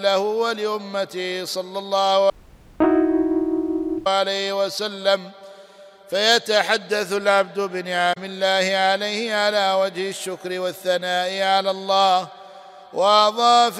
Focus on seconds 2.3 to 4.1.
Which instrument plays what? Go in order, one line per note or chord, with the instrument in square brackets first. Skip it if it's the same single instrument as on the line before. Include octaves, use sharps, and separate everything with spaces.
[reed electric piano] D#4 E4 F#4